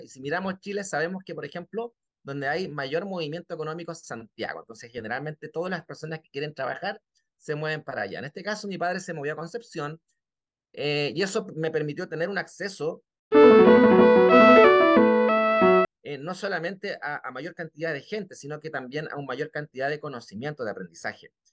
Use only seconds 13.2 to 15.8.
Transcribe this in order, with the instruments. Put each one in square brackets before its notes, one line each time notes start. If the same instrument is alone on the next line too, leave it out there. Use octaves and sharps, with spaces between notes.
[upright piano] D4 [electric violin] A4
[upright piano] B3
A3
F#3
[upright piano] A3 [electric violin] B4
[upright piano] B3
A3
F#3
[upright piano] A3 [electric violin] B4
[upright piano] F#3
[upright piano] B3 [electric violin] E5
[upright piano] A3
B3
A4
[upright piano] F#4 [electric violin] D5
[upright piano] E4
[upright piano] A3 [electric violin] B4
[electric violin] E5
[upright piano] F#3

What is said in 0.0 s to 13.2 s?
Y si miramos Chile, sabemos que, por ejemplo, donde hay mayor movimiento económico es Santiago. Entonces, generalmente todas las personas que quieren trabajar se mueven para allá. En este caso, mi padre se movió a Concepción eh, y eso me permitió tener un acceso